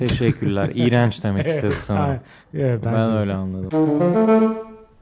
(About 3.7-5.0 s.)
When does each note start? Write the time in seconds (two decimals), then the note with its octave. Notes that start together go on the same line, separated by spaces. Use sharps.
3.73 D#3
3.86 D3
4.00 F3
4.14 A3
4.27 A3
4.41 A3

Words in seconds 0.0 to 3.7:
Teşekkürler. İğrenç demek istedi Evet, sanırım. aynen. Evet, Ben de. öyle anladım.